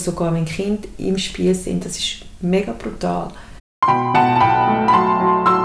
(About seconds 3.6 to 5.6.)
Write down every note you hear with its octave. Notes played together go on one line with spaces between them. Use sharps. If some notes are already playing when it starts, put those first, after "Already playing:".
C6
B2 G5 B5
B2 F#5 A5
A5
B1 G5 B5
A3
B5
F#3 A5 C6
F#3
F#3 C6 E6